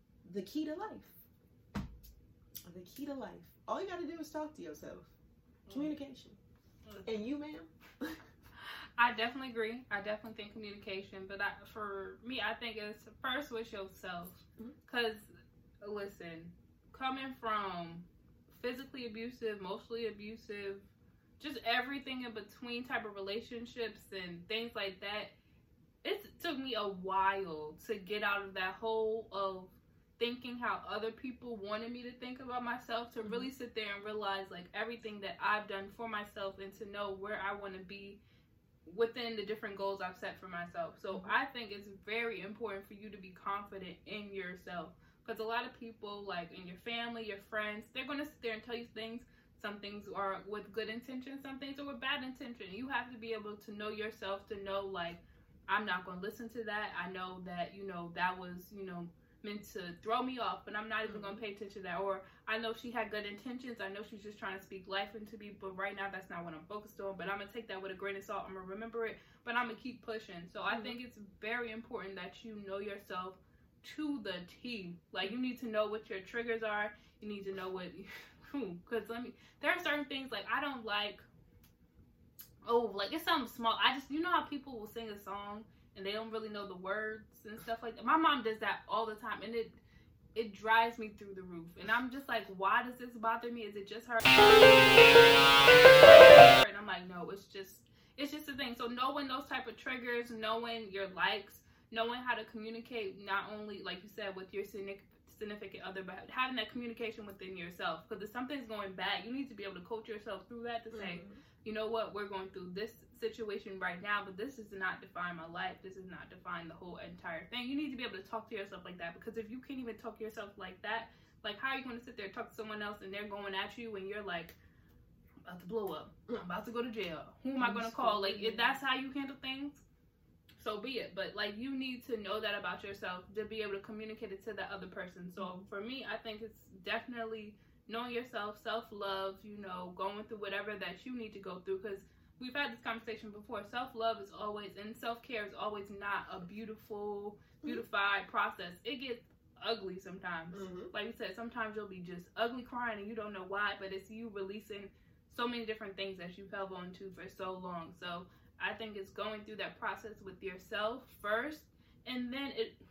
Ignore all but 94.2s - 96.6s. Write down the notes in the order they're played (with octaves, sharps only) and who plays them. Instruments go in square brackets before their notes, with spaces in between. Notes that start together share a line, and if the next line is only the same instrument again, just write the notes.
[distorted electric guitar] C3
[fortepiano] G#4
A4
C5
[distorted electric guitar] C#3 [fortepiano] A#4
[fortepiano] A#4
[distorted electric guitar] D3 [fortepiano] B4
[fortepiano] C5
C#5
E5
D#5
C5
D5
[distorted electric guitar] C3 [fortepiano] F5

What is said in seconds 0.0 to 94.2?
the key to life. The key to life. all you got to do is talk to yourself. Mm. Communication. Mm. And you, ma'am? I definitely agree. I definitely think communication, but I, for me, I think it's first with yourself. Because, listen, coming from physically abusive, emotionally abusive, just everything in between type of relationships and things like that, it took me a while to get out of that hole of thinking how other people wanted me to think about myself to Mhm. really sit there and realize like everything that I've done for myself and to know where I want to be within the different goals I've set for myself. So Mhm. I think it's very important for you to be confident in yourself because a lot of people like in your family, your friends, they're going to sit there and tell you things. Some things are with good intention, some things are with bad intention. You have to be able to know yourself to know like I'm not going to listen to that. I know that, you know, that was, you know, meant to throw me off, but I'm not even going to pay attention to that. Or I know she had good intentions. I know she's just trying to speak life into me, but right now that's not what I'm focused on. But I'm to take that with a grain of salt. I'm to remember it, but I'm to keep pushing. So I Mhm. think it's very important that you know yourself to the T. Like you need to know what your triggers are. You need to know what, because let me, there are certain things like I don't like, oh, like it's something small. I just, you know how people will sing a song and they don't really know the words and stuff like that. My mom does that all the time, and it it drives me through the roof. And I'm just like, why does this bother me? Is it just her?